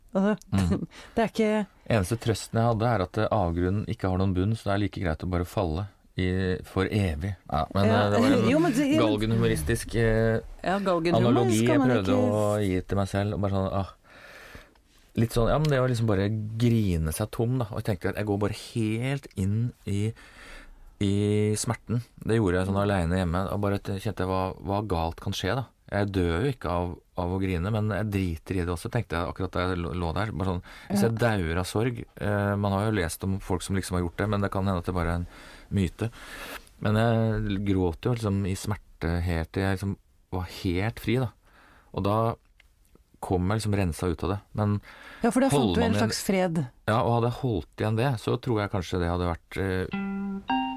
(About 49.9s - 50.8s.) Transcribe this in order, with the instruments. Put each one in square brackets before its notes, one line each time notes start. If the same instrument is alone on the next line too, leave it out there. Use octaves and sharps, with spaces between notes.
[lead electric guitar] G3
[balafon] C4 [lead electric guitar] A#5